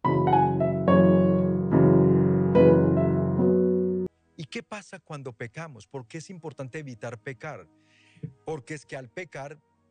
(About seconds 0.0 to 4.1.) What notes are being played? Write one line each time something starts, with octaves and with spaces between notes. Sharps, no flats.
F#1 F#2 C#3 E3 B5
F#5
G#5
E5
F#1 F#2 C#3 E3 C#5
F#1 F#2 C#3 E3
F#1 F#2 C#3 E3 B4
E5
F#2 F#3 B3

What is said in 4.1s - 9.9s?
¿Y qué pasa cuando pecamos? ¿Por qué es importante evitar pecar? Porque es que al pecar